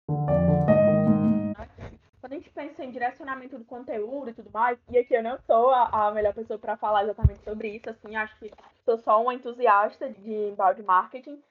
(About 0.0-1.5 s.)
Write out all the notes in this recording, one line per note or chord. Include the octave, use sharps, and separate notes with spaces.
D3
F2 D5
D3
G#2 D#5
D#3
G#2
G#2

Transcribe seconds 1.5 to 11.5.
né? Quando a gente pensa em direcionamento do conteúdo e tudo mais, e aqui eu não sou a, a melhor pessoa para falar exatamente sobre isso, assim, acho que sou só uma entusiasta de inbound marketing,